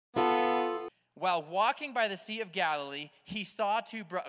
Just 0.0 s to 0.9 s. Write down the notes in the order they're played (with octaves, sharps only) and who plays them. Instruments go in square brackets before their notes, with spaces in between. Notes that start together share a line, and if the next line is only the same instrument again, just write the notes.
[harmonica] B3 [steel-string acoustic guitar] F4 A4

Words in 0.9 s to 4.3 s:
While walking by the Sea of Galilee, he saw two brothers.